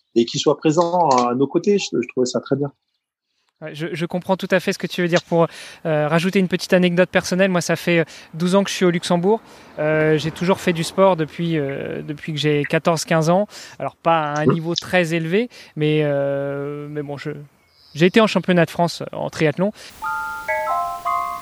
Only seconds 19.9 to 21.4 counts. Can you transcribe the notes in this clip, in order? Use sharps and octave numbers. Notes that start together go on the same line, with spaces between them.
A5 D#6 F6
D#5 A5 G#6 B6 C#7
F5 G5 C6 E6
F5 C6 C#6 D#6 C7